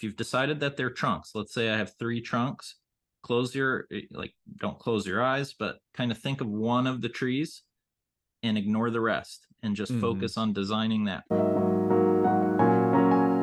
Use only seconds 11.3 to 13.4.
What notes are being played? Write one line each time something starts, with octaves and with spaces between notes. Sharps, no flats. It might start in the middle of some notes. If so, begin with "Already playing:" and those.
Already playing: G#2 F#3 A#3 D#5
E5
G#2 F#3 A#3
G#2 F#3 A#3
G#2 F#3 A#3 F#5
F#5
A#2 F#3 C#4 G#5
A#2 F#3 C#4 A#5
G#5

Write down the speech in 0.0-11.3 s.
you've decided that they're trunks, let's say I have three trunks, close your like don't close your eyes but kind of think of one of the trees and ignore the rest and just mm-hmm. focus on designing that